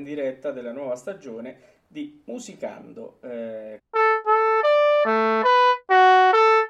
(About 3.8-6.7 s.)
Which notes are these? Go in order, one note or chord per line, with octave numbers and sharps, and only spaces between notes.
A4
A4
D5
A3
B4
F#4
A4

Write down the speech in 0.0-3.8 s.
diretta della nuova stagione di Musicando. Eh,